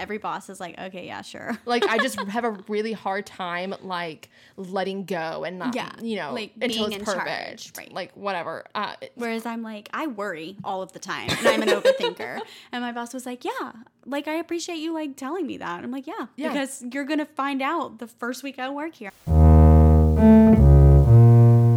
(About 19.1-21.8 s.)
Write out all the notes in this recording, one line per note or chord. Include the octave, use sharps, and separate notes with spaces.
D#2
A3
C#2
A#2